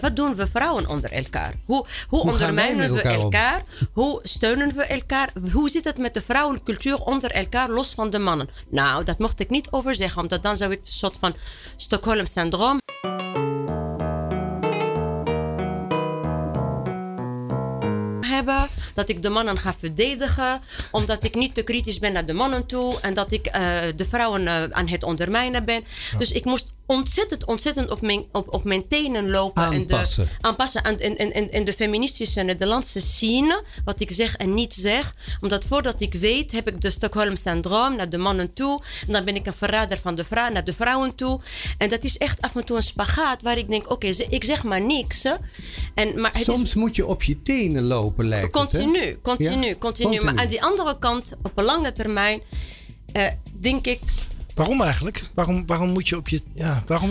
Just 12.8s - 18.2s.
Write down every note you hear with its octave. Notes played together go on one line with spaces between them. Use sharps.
C#5
F#3 D5
C#5
C#3 A4
D#2
D#2
F#3
D#3 A4
G#4
A4
D#2
D#2 A#4
F#3
D#3 B4
D#2
C2
F#3
B2
C2
G#2 A#4